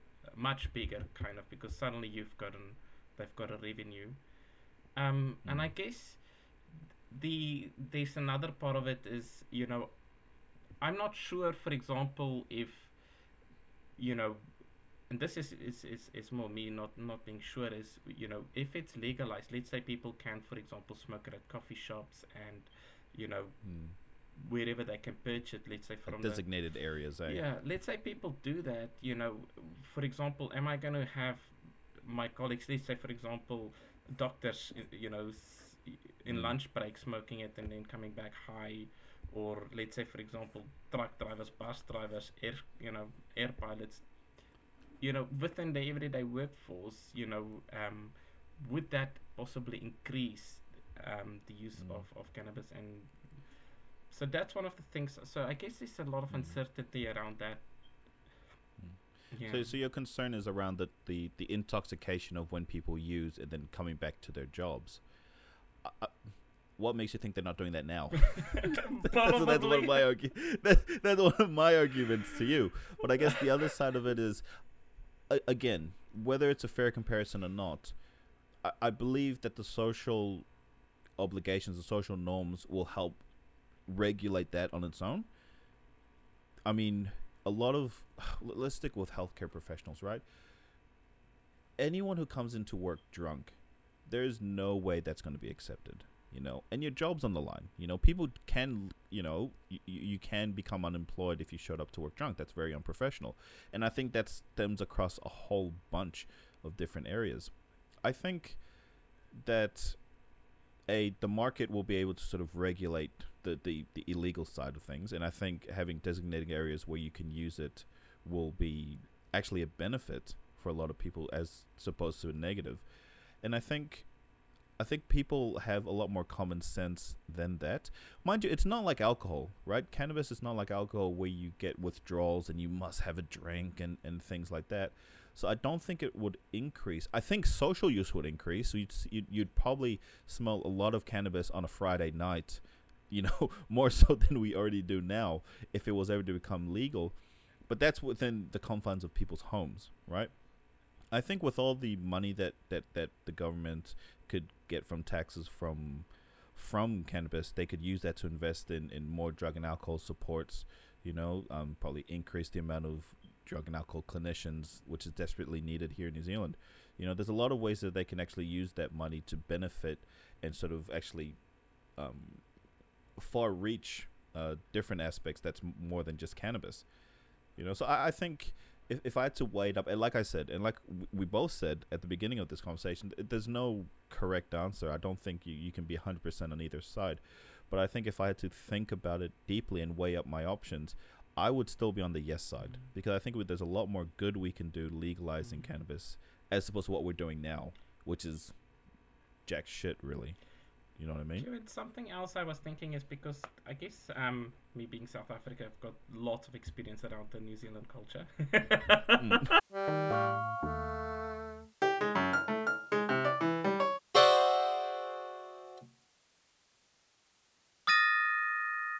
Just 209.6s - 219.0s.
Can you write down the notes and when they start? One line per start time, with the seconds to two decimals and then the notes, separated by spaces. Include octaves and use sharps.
209.72 G3
209.88 D#3
210.10 A2 F5 C#6 F6
210.63 D#2 A3
211.82 G4
212.01 G#3
212.15 F#2
212.33 F6
212.48 A3
212.67 F6
212.92 G#3
213.09 C3
213.25 D5
213.41 E3
213.64 G3
213.80 C#5
214.15 F#4 G#4 C5 D5 E5 F#5
217.87 D#6 F6 A6 A#6 D#7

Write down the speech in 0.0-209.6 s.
much bigger kind of because suddenly you've got an, they've got a revenue. Um, and I Mm. guess the there's another part of it is you know I'm not sure, for example, if you know, and this is is, is, is more me not not being sure is you know if it's legalized. Let's say people can, for example, smoke it at coffee shops and you know wherever they can purchase. it, Let's say from the, Designated areas, eh? yeah. Let's say people do that. You know, for example, am I going to have my colleagues? Let's say, for example, doctors. You know. In Mm. lunch break, smoking it and then coming back high, or let's say for example truck drivers bus drivers air you know air pilots you know within the everyday workforce you know um, would that possibly increase um, the use Mm. of, of cannabis and so that's one of the things so i guess there's a lot of Mm. uncertainty around that Mm. yeah So, so your concern is around the, the, the intoxication of when people use and then coming back to their jobs. Uh, uh, what makes you think they're not doing that now? that's, that's one of my argu- that, that's one of my arguments to you. But I guess the other side of it is, again, whether it's a fair comparison or not, I, I believe that the social obligations, and social norms, will help regulate that on its own. I mean, a lot of let's stick with healthcare professionals, right? Anyone who comes into work drunk, there's no way that's going to be accepted, you know. And your job's on the line, you know. People can, you know, you, you can become unemployed if you showed up to work drunk. That's very unprofessional, and I think that stems across a whole bunch of different areas. I think that a the market will be able to sort of regulate the, the, the illegal side of things and I think having designated areas where you can use it will be actually a benefit for a lot of people as opposed to a negative. And I think I think people have a lot more common sense than that. Mind you, it's not like alcohol, right? Cannabis is not like alcohol where you get withdrawals and you must have a drink and, and things like that. So I don't think it would increase. I think social use would increase. So you'd, you'd, you'd probably smell a lot of cannabis on a Friday night, you know, more so than we already do now if it was ever to become legal. But that's within the confines of people's homes, right? I think with all the money that, that, that the government could get from taxes from from cannabis, they could use that to invest in, in more drug and alcohol supports, you know, um, probably increase the amount of drug and alcohol clinicians, which is desperately needed here in New Zealand. You know, there's a lot of ways that they can actually use that money to benefit and sort of actually um, far reach uh, different aspects that's more than just cannabis. You know, so I, I think if, if I had to weigh it up, and like I said, and like we both said at the beginning of this conversation, there's no correct answer. I don't think you, you can be 100% on either side. But I think if I had to think about it deeply and weigh up my options, I would still be on the yes side because I think there's a lot more good we can do legalizing Mhm. cannabis as opposed to what we're doing now, which is jack shit, really. You know what I mean? Sure, it's something else I was thinking is because I guess um, me being South Africa, I've got lots of experience around the New Zealand culture.